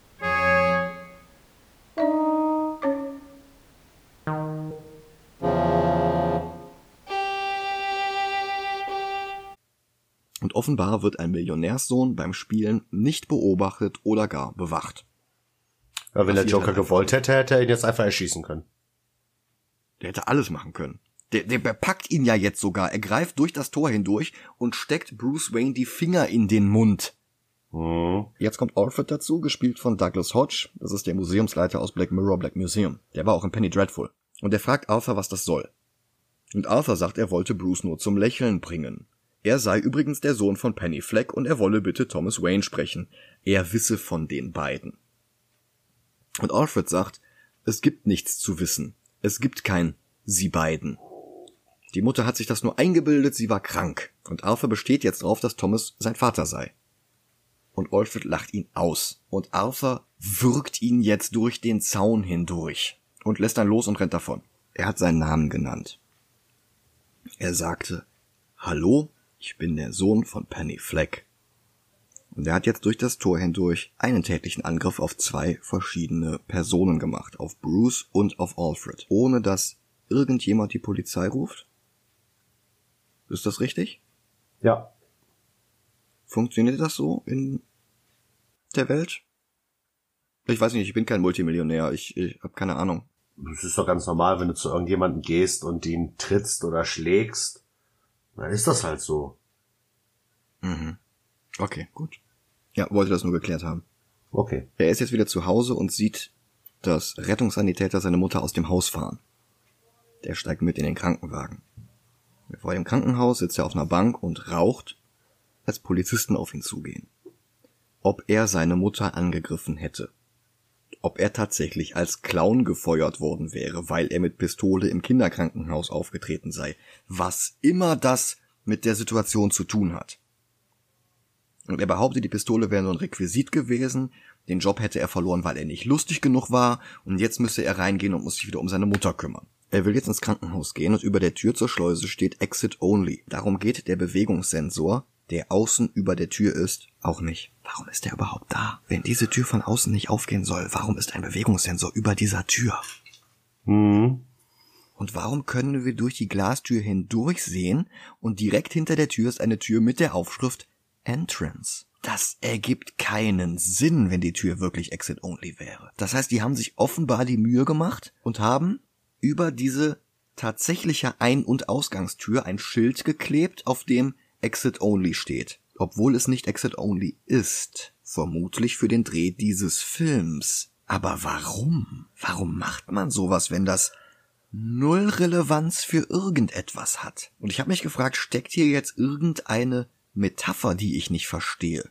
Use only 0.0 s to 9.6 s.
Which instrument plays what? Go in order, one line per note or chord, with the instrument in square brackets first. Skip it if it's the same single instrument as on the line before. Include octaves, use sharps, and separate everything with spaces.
[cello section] F2 C#5 [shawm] G#4
[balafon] D4 D5 E5 [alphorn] D#4
[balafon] C#4 C#5 D6
[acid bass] D#3
[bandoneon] E2 C#3 F3
[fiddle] G4
G4